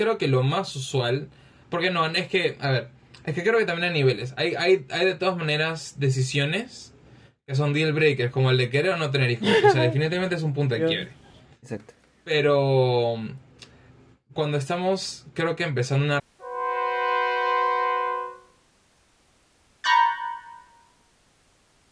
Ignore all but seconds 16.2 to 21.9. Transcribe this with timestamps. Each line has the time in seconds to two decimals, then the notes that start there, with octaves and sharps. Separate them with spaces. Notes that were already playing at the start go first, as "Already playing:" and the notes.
16.43 F#4 B4 C5
19.84 A#5 B5 C#6 F#6 G6 A6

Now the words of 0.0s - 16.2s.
creo que lo más usual, porque no, es que a ver, es que creo que también hay niveles. Hay hay hay de todas maneras decisiones que son deal breakers, como el de querer o no tener hijos. O sea, definitivamente es un punto de quiebre. Exacto. Pero cuando estamos, creo que empezando una